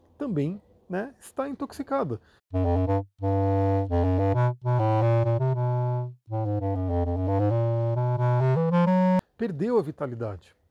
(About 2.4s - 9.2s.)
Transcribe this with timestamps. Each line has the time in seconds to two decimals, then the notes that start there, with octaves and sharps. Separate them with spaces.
2.53 F#2
2.65 F2
2.76 F#2
2.87 G2
3.21 G2
3.89 F2
4.04 F#2
4.19 G2
4.34 B2
4.64 B2
4.79 A2
5.02 A#2
5.25 A#2
5.39 C3
5.54 B2
6.30 A2
6.45 G#2
6.60 G2
6.75 F#2
6.90 F2
7.05 F2
7.17 F#2
7.28 G2
7.39 G#2
7.51 A#2
7.96 B2
8.18 B2
8.41 C3
8.56 E3
8.71 F3
8.86 F#3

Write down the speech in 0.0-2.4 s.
também né, está intoxicada,